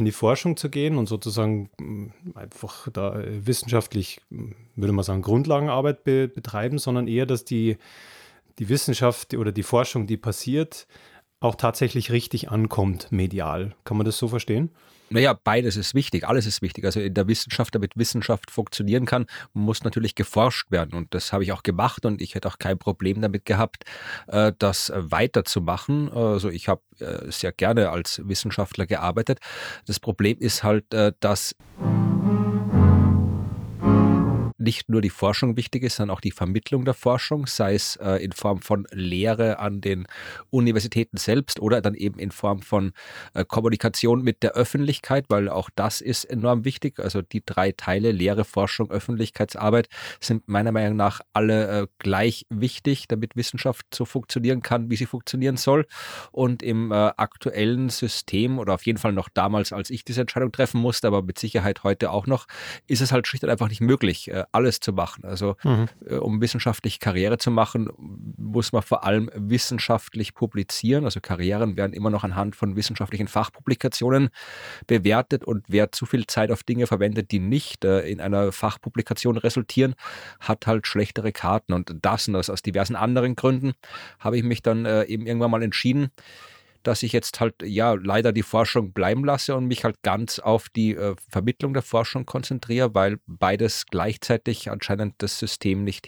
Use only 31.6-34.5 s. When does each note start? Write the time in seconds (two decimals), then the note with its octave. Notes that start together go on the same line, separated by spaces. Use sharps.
31.79 A2 C3 E3 G3
32.20 A2 G3 G#3
32.72 F#1 F#2 B2 D3 G#3 B3
33.19 A1
33.82 G#1 G#2 E3 F3 G#3 C#4
34.20 D2 A#2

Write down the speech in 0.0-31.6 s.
in die Forschung zu gehen und sozusagen mm, einfach da äh, wissenschaftlich, mm, würde man sagen, Grundlagenarbeit be betreiben, sondern eher, dass die, die Wissenschaft oder die Forschung, die passiert, auch tatsächlich richtig ankommt medial. Kann man das so verstehen? Naja, beides ist wichtig, alles ist wichtig. Also in der Wissenschaft, damit Wissenschaft funktionieren kann, muss natürlich geforscht werden. Und das habe ich auch gemacht und ich hätte auch kein Problem damit gehabt, äh, das weiterzumachen. Also ich habe sehr gerne als Wissenschaftler gearbeitet. Das Problem ist halt, äh, dass